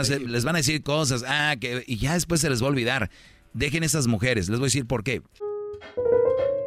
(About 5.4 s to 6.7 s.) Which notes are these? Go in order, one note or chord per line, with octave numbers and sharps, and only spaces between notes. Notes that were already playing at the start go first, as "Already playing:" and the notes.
Already playing: G#4
B4
A#4
B4
C5
C#5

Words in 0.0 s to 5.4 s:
ser, les van a decir cosas, ah, que, y ya después se les va a olvidar. Dejen esas mujeres, les voy a decir por qué.